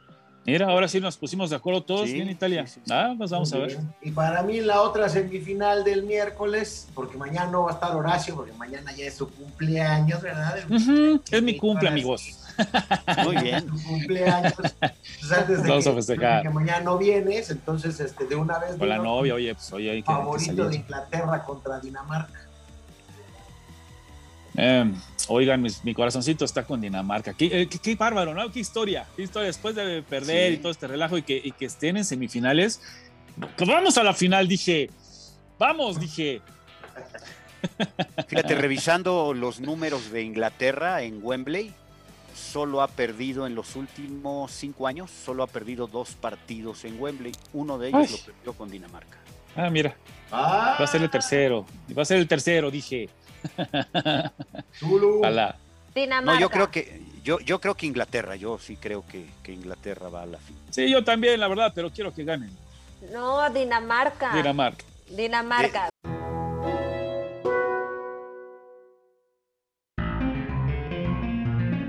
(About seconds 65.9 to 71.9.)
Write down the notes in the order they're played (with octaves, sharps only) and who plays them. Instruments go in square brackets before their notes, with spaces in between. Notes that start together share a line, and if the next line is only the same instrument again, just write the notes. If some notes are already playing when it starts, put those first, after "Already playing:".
[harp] E2 B2 [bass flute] E3
[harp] C4 E4 F4 [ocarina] C#5 [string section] E5
[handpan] F#4 B4
[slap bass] A1
C4
C#3
C2
D3
F3
B1
A#3
A#2
F3
C#4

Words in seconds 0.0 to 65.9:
Mira, ahora sí nos pusimos de acuerdo todos Sí, bien Italia. sí, sí, sí. Ah, pues vamos a ver. bien. Y para mí la otra semifinal del miércoles, porque mañana no va a estar Horacio, porque mañana ya es su cumpleaños, ¿verdad? Es mi cumple, amigos. Muy bien. Su cumpleaños. Entonces, antes de Vamos que, a festejar. que mañana no vienes, entonces este, de una vez Con la novia, oye, pues oye, hay que, hay que favorito de. Inglaterra contra Dinamarca. Eh, oigan, mis- mi corazoncito está con Dinamarca. Qué, eh, qué- qué bárbaro, ¿no? Qué historia. Qué historia. Después de perder Sí. y todo este relajo y que, y que estén en semifinales. Pues vamos a la final, dije. Vamos, dije. Fíjate, revisando los números de Inglaterra en Wembley, solo ha perdido en los últimos cinco años, solo ha perdido dos partidos en Wembley. Uno de ellos Ay. lo perdió con Dinamarca. Ah, mira, Ah, va a ser el tercero. Va a ser el tercero, dije. Zulu. Ojalá. Dinamarca. No, yo creo que yo, yo creo que Inglaterra, yo sí creo que, que Inglaterra va a la fin. Sí, yo también, la verdad, pero quiero que ganen. No, Dinamarca. Dinamarca. Dinamarca.